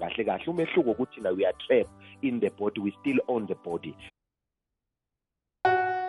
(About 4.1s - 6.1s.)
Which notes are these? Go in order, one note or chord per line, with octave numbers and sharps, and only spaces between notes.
F#4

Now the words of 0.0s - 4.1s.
kahle kahle umehluko ukuthi thina we are trapped in the body we still own the body.